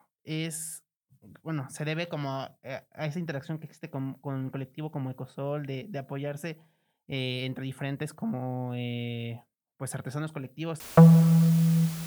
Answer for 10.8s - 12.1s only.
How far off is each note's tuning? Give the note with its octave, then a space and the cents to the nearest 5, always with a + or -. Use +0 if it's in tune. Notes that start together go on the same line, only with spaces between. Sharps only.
E3 -5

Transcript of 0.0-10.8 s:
es, bueno, se debe como a esa interacción que existe con, con un colectivo como Ecosol, de, de apoyarse eh, entre diferentes como, pues, artesanos colectivos.